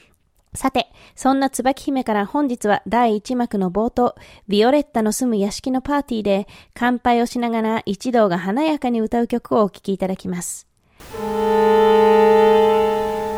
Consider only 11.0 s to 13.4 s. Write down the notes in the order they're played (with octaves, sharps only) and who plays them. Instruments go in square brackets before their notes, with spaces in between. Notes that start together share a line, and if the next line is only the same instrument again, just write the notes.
[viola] G#3 A4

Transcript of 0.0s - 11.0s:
さて、そんな椿姫から本日は第1幕の冒頭、ビオレッタの住む屋敷のパーティーで乾杯をしながら一同が華やかに歌う曲をお聴きいただきます。